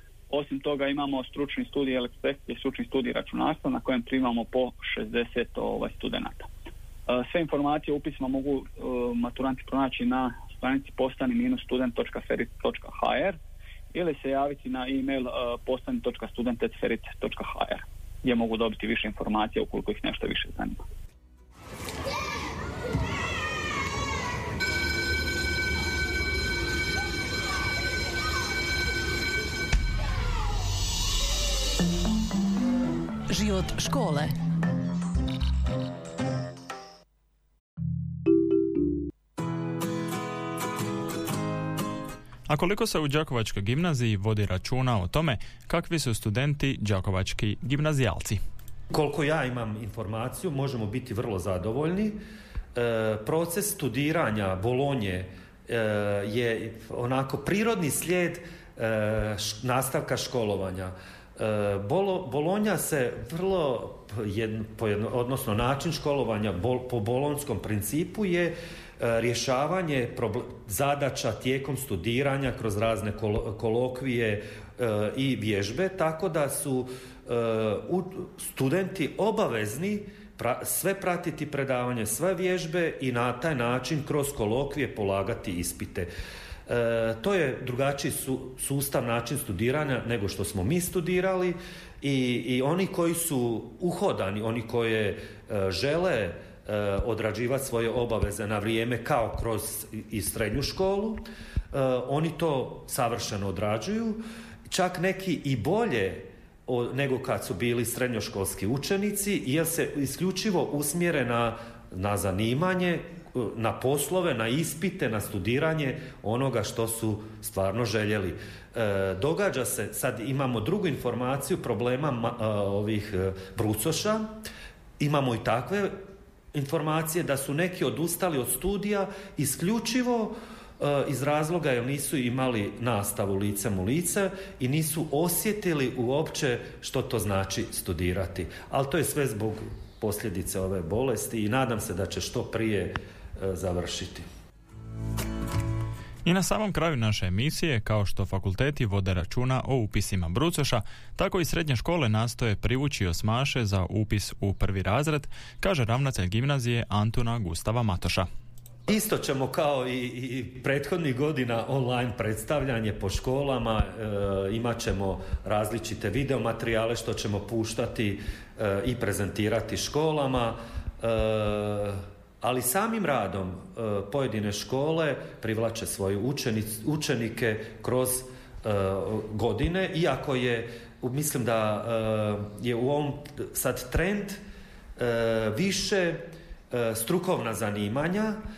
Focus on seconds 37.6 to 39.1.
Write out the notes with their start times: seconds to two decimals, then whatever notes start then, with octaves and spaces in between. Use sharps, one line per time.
37.77 F2 C3 E3
38.26 E4 G4
38.51 E4 G4
38.75 D2 D3 F3 D4 F4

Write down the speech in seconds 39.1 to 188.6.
A koliko se u Đakovačkoj gimnaziji vodi računa o tome kakvi su studenti Đakovački gimnazijalci? Koliko ja imam informaciju, možemo biti vrlo zadovoljni. E, proces studiranja Bolonje e, je onako prirodni slijed e, nastavka školovanja. Bolo, Bolonja se vrlo, odnosno način školovanja po bolonskom principu je rješavanje zadaća tijekom studiranja kroz razne kolokvije i vježbe, tako da su studenti obavezni sve pratiti predavanje, sve vježbe i na taj način kroz kolokvije polagati ispite. E, to je drugačiji sustav način studiranja nego što smo mi studirali i, i oni koji su uhodani, oni koje e, žele e, odrađivati svoje obaveze na vrijeme kao kroz i srednju školu, oni to savršeno odrađuju, čak neki i bolje nego kad su bili srednjoškolski učenici jer se isključivo usmjere na, na zanimanje, na poslove, na ispite, na studiranje onoga što su stvarno željeli. E, događa se, sad imamo drugu informaciju problema ovih e, brucoša, imamo i takve informacije da su neki odustali od studija isključivo E, iz razloga jer nisu imali nastavu licem u lice i nisu osjetili uopće što to znači studirati. Ali to je sve zbog posljedice ove bolesti i nadam se da će što prije e, završiti. I na samom kraju naše emisije, kao što fakulteti vode računa o upisima brucoša, tako i srednje škole nastoje privući osmaše za upis u prvi razred, kaže ravnatelj gimnazije Antuna Gustava Matoša. Isto ćemo kao i, i prethodnih godina online predstavljanje po školama, e, imat ćemo različite videomaterijale što ćemo puštati e, i prezentirati školama, e, ali samim radom pojedine škole privlače svoje učenike kroz godine, iako je, mislim da je u ovom sad trend više strukovna zanimanja,